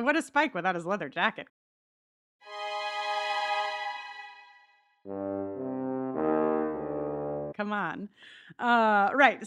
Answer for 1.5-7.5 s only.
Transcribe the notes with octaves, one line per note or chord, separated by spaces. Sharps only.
G#4 D#5 G#5 B5 C6
G2
C3
D#2
D2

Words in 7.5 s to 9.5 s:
Come on. Uh, right.